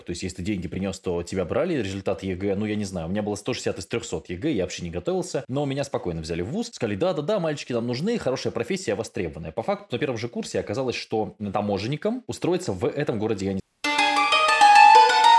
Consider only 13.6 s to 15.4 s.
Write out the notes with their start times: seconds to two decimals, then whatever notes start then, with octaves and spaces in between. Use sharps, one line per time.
13.84 D4
13.98 G#4
14.16 D6
14.32 D#5
14.48 A5
14.61 G#5
14.75 A5
14.95 B4
15.09 F#5
15.24 A#5